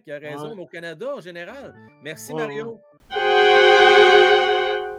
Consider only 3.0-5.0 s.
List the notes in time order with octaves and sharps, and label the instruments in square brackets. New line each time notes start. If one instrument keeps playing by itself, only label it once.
[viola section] F#4 G#4 C5 F#5 G5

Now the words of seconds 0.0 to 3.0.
Il a raison, Ouais. mais au Canada en général. Merci, Ouais, Mario.